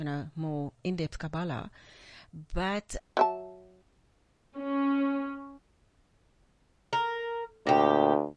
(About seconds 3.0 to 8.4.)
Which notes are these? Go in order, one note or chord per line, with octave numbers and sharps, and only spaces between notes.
F#3 E5 A5
C#4
A#4
D2 A#2 G4